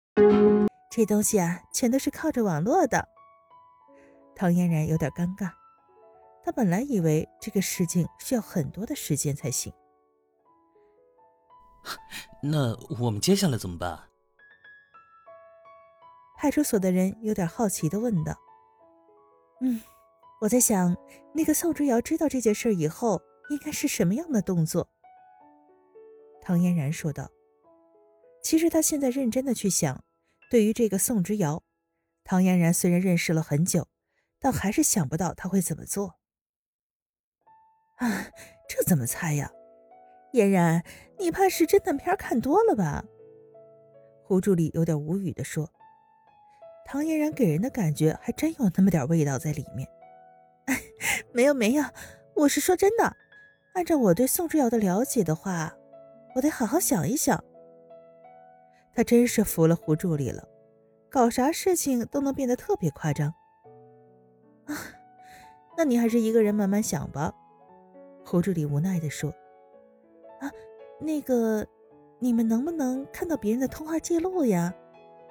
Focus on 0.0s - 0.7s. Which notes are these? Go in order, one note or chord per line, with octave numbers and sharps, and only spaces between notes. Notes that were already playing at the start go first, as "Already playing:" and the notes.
G#3 F#4 G#4
G#3
G#3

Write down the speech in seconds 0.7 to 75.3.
这东西啊，全都是靠着网络的。唐嫣然有点尴尬，她本来以为这个事情需要很多的时间才行。那我们接下来怎么办？派出所的人有点好奇的问道：“嗯，我在想，那个宋之尧知道这件事以后，应该是什么样的动作？”唐嫣然说道：“其实他现在认真的去想，对于这个宋之尧，唐嫣然虽然认识了很久，但还是想不到他会怎么做。啊，这怎么猜呀？嫣然，你怕是侦探片看多了吧？”胡助理有点无语的说。唐嫣然给人的感觉还真有那么点味道在里面。哎没有没有，我是说真的，按照我对宋之尧的了解的话。我得好好想一想。他真是服了胡助理了，搞啥事情都能变得特别夸张。啊，那你还是一个人慢慢想吧。胡助理无奈地说。啊，那个，你们能不能看到别人的通话记录呀？